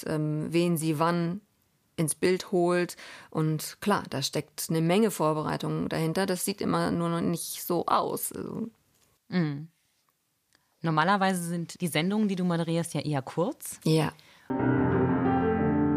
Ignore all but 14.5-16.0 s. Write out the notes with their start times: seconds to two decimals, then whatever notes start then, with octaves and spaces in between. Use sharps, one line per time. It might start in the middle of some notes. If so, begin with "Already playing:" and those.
Already playing: C3 D4
14.59 C2
14.76 F2
14.92 C3
15.09 F2
15.25 G4
15.41 A3
15.58 D3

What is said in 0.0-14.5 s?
ähm, wen sie wann ins Bild holt. Und klar, da steckt eine Menge Vorbereitung dahinter. Das sieht immer nur noch nicht so aus. Also. Mhm. Normalerweise sind die Sendungen, die du moderierst, ja eher kurz. Ja.